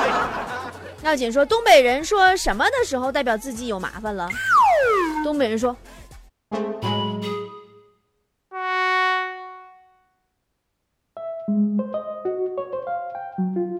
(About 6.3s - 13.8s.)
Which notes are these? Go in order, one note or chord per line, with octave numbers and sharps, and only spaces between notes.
G#3 A3 C4
A2 F#3 G#3 B5
G#4
F#4
E5
G#3
C5
D#5
F#4
C#5
C5
F5
G5
F#3
F4